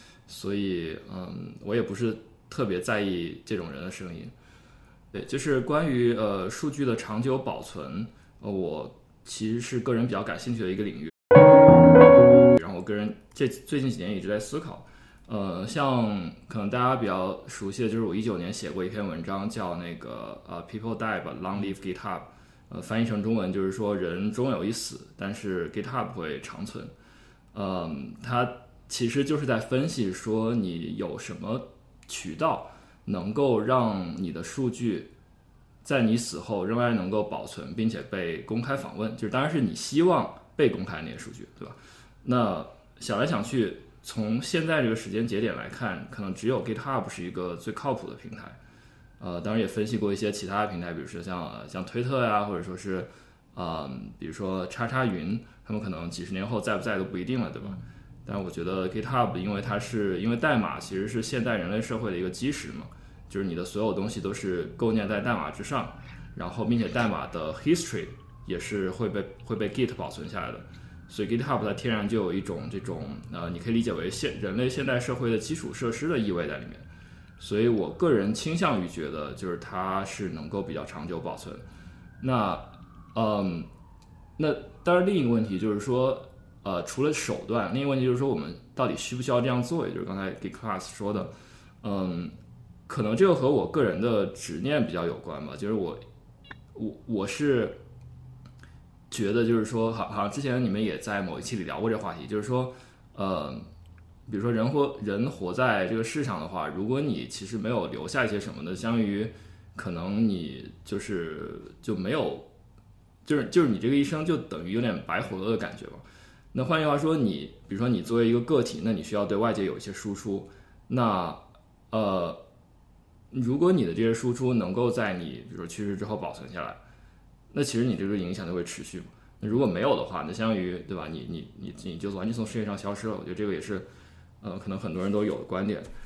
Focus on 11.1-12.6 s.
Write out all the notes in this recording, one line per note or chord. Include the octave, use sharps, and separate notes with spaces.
B4
D#3 C#5
C#4
E2
C#4
B4
C#4 C#5
B2
C#4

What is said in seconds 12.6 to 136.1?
然后我个人这最近几年一直在思考，呃，像可能大家比较熟悉的就是我一九年写过一篇文章，叫那个呃 “People Die but Long Live GitHub”，呃，翻译成中文就是说人终有一死，但是 GitHub 会长存。嗯，它其实就是在分析说你有什么渠道能够让你的数据在你死后仍然能够保存，并且被公开访问，就是当然是你希望被公开那些数据，对吧？那 想来想去，从现在这个时间节点来看，可能只有 GitHub 是一个最靠谱的平台。呃，当然也分析过一些其他的平台，比如说像像推特呀，或者说是呃，比如说叉叉云，他们可能几十年后在不在都不一定了，对吧？但我觉得 GitHub，因为它是因为代码其实是现代人类社会的一个基石嘛，就是你的所有东西都是构建在代码之上，然后并且代码的 history 也是会被会被 Git 保存下来的，所以 GitHub 它天然就有一种这种呃，你可以理解为现人类现代社会的基础设施的意味在里面，所以我个人倾向于觉得就是它是能够比较长久保存。那嗯，那当然另一个问题就是说。呃，除了手段，另一个问题就是说，我们到底需不需要这样做？也就是刚才给 Class 说的，嗯，可能这个和我个人的执念比较有关吧。就是我，我我是觉得，就是说，好，好像之前你们也在某一期里聊过这话题，就是说，呃，比如说人活人活在这个世上的话，如果你其实没有留下一些什么的，相当于可能你就是就没有，就是就是你这个一生就等于有点白活了的感觉吧。那换句话说，你比如说你作为一个个体，那你需要对外界有一些输出。那呃，如果你的这些输出能够在你比如说去世之后保存下来，那其实你这个影响就会持续嘛。那如果没有的话，那相当于对吧？你你你你就完全从世界上消失了。我觉得这个也是呃，可能很多人都有的观点。